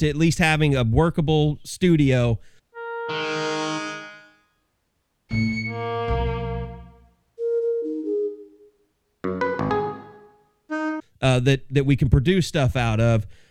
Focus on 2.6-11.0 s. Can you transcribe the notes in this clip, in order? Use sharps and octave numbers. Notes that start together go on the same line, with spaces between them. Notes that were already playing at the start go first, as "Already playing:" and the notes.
A#4
D#3 G#3
A2 E4 C#7
A#3
B1 F3
A#4
A#4
D#4
G#4
F#2
B4
G#1
G#4
D#4